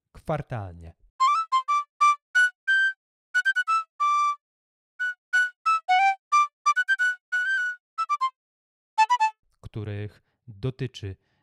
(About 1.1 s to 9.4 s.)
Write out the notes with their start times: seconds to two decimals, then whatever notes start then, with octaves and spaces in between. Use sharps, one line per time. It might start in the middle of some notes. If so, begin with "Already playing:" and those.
1.20 C6
1.28 D6
1.35 E6
1.52 C6
1.68 D6
2.01 D6
2.35 F#6
2.68 G6
3.35 F#6
3.45 G6
3.56 F#6
3.68 E6
4.00 D6
5.00 F#6
5.33 F#6
5.66 E6
5.89 F#5
5.99 G5
6.32 D6
6.66 D6
6.76 F#6
6.89 G6
6.99 F#6
7.32 F#6
7.45 G6
7.58 F#6
7.98 E6
8.09 D6
8.21 C6
8.98 A5
9.10 B5
9.20 A5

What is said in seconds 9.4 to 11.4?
których dotyczy